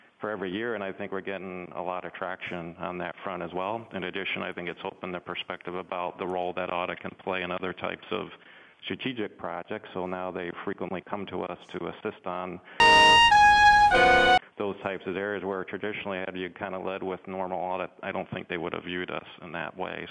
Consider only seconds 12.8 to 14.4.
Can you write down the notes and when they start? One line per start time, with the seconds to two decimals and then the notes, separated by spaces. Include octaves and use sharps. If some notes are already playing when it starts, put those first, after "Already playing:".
Already playing: F#2 D#3 G#3 B3 A#5
13.32 G#5
13.92 F#2 F3 B3 F#5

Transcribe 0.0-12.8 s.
for every year, and I think we're getting a lot of traction on that front as well. In addition, I think it's opened the perspective about the role that audit can play in other types of strategic projects. So now they frequently come to us to assist on